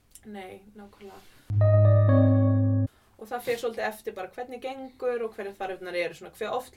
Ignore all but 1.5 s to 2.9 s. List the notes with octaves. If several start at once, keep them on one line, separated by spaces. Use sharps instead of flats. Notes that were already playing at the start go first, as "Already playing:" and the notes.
Already playing: G#2
D#5
G#2
D5
C4 C#5